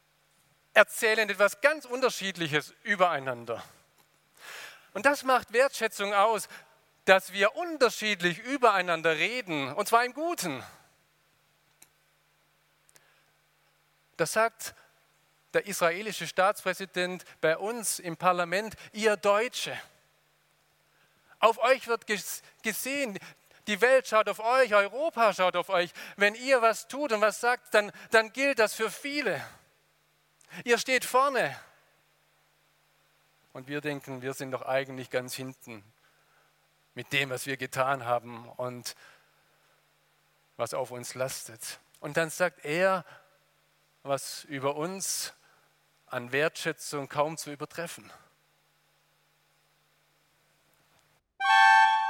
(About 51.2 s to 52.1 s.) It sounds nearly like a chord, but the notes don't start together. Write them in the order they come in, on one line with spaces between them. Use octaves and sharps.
G5 C#6 A5